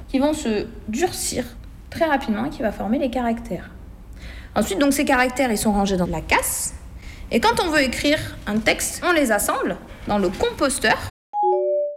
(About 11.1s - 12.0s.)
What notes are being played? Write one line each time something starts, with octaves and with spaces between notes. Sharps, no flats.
G#5
F#4
D5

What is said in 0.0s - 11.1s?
qui vont se durcir très rapidement et qui va former les caractères. Ensuite, donc ces caractères, ils sont rangés dans la casse. Et quand on veut écrire un texte, on les assemble dans le composteur,